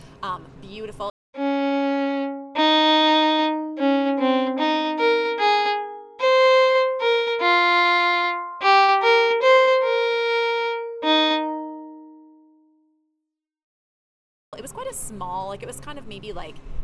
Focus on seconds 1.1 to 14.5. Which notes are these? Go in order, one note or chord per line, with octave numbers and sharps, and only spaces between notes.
C#4
D#4
C#4
C4
D#4
A#4
G#4
C5
A#4
F4
G4
A#4
C5
A#4
D#4